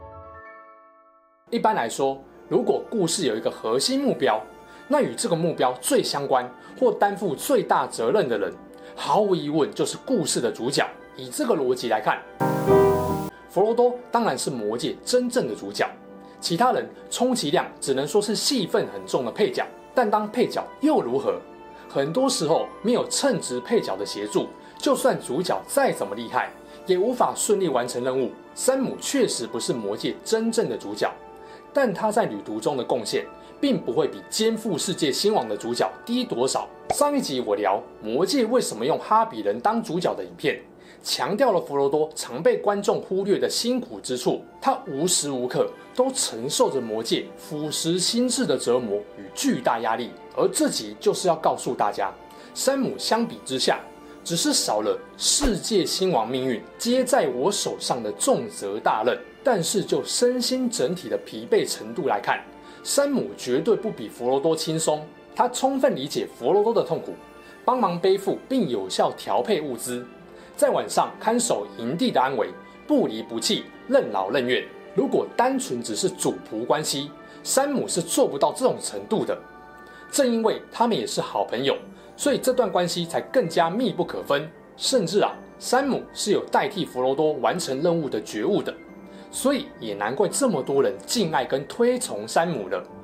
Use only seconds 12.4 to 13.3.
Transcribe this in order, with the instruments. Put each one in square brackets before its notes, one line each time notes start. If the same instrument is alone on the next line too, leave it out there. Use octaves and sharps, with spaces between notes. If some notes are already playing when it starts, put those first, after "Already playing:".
Already playing: [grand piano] C3 D#3 G3 C4
[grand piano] F1 F2 D#3 B3 D#4 [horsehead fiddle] G4
[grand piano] D#3 G3